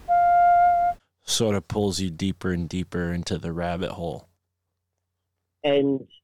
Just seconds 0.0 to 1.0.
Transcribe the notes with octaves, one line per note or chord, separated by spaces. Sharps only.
F5